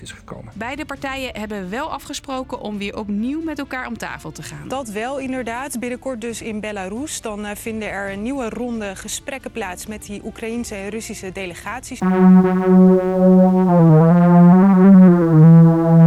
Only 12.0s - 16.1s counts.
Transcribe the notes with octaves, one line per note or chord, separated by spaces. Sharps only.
F#3
F#3
F3
E3
D#3
E3
F3
F#3
G3
F#3
G3
F#3
F3
E3
D#3
E3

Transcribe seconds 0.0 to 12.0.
is gekomen. Beide partijen hebben wel afgesproken om weer opnieuw met elkaar om tafel te gaan. Dat wel, inderdaad. Binnenkort dus in Belarus. Dan eh, vinden er een nieuwe ronde gesprekken plaats met die Oekraïnse en Russische delegaties.